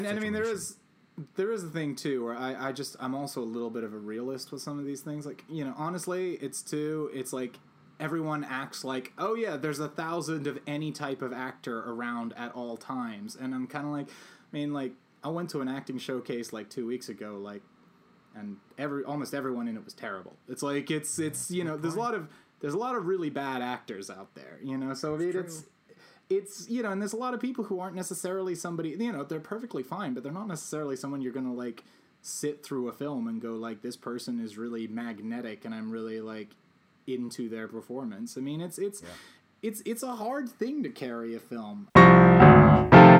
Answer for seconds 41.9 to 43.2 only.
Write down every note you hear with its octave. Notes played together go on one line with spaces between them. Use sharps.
C2 F3 C#6 A#6
G#1 D2
C3 D#3 F3 A3 F4 A4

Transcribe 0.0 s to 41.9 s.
and, and I mean there is there is a thing too where I, I just I'm also a little bit of a realist with some of these things. Like you know, honestly, it's too. It's like everyone acts like, oh yeah, there's a thousand of any type of actor around at all times, and I'm kind of like, I mean, like I went to an acting showcase like two weeks ago, like, and every almost everyone in it was terrible. It's like it's it's you know there's a lot of there's a lot of really bad actors out there, you know. So I mean, it's it's you know, and there's a lot of people who aren't necessarily somebody you know they're perfectly fine, but they're not necessarily someone you're gonna like sit through a film and go like this person is really magnetic and I'm really like into their performance. I mean, it's it's it's it's a hard thing to carry a film.